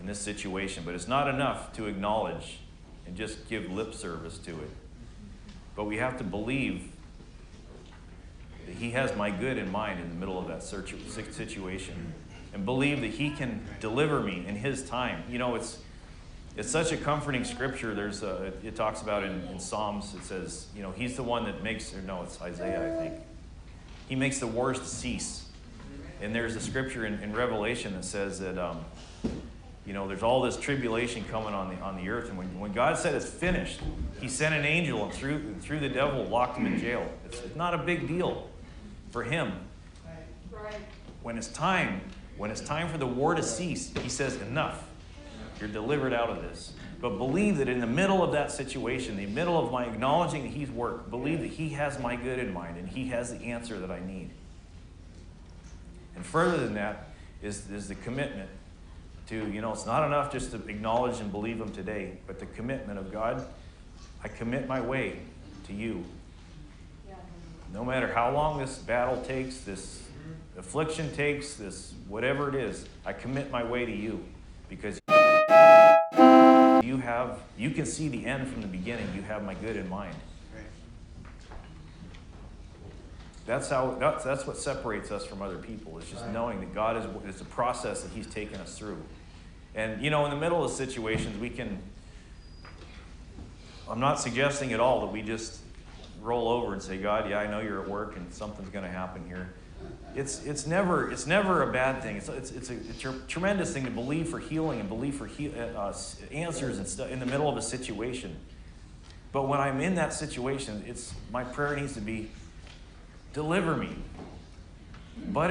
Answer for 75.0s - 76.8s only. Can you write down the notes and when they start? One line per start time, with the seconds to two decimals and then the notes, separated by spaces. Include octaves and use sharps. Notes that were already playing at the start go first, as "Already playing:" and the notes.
75.10 D#5
75.50 E5 G#5
76.15 C4 E4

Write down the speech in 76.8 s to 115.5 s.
you have you can see the end from the beginning you have my good in mind. That's how that's, that's what separates us from other people It's just knowing that god is it's a process that he's taken us through. And you know in the middle of situations we can i'm not suggesting at all that we just roll over and say god yeah i know you're at work and something's going to happen here it's, it's, never, it's never a bad thing. It's, it's, it's, a, it's a tremendous thing to believe for healing and believe for he, uh, answers and stuff in the middle of a situation. But when I'm in that situation, it's, my prayer needs to be deliver me. But